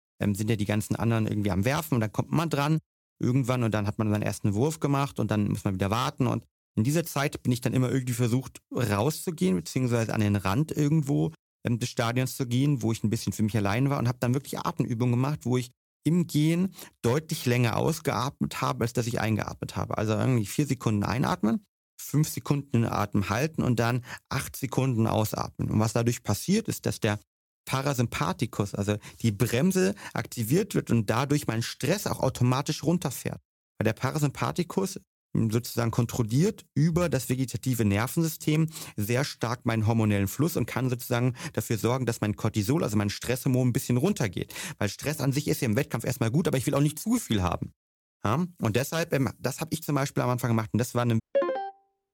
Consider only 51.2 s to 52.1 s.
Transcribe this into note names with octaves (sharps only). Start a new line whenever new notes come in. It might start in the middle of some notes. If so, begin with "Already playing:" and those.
C#5
F4
C5
G4